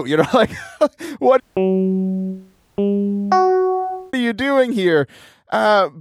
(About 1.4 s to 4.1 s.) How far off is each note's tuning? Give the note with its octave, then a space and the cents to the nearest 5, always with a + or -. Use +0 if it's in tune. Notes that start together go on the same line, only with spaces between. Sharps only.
F#3 +35
G3 +45
F#4 +10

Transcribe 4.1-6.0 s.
are you doing here? Uh,